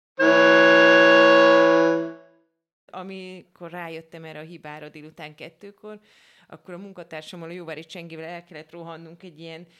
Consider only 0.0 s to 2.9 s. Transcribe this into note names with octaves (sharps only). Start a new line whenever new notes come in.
E3 C#5